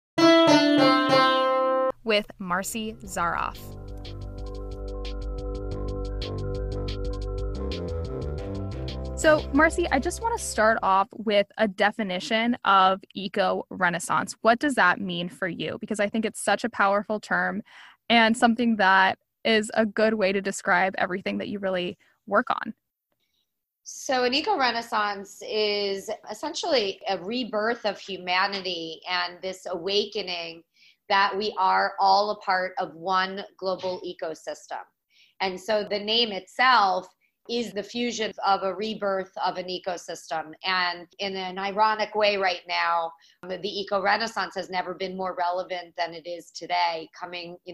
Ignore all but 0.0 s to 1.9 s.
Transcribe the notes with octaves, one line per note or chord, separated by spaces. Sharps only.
E4
D4
C4
C4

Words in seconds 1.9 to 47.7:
with Marci Zaroff. So, Marci, I just want to start off with a definition of eco renaissance. What does that mean for you? Because I think it's such a powerful term and something that is a good way to describe everything that you really work on. So, an eco renaissance is essentially a rebirth of humanity and this awakening that we are all a part of one global ecosystem. And so, the name itself is the fusion of a rebirth of an ecosystem. And in an ironic way, right now, um, the eco renaissance has never been more relevant than it is today, coming, you